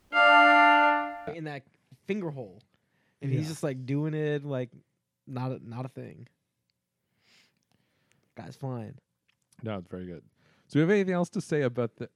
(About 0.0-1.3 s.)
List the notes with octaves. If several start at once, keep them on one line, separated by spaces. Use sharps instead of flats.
D4 F5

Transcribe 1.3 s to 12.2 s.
right in that finger hole, and he's Yeah. just like doing it like not a, not a thing. Guy's flying. No, it's very good. So, do you have anything else to say about the?